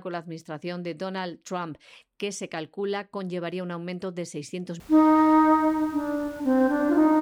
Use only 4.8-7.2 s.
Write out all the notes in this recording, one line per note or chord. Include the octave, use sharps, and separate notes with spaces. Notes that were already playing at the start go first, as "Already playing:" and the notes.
D#4
D4
C4
D4
F4
D#4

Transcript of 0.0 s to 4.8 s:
con la administración de Donald Trump, que se calcula conllevaría un aumento de 600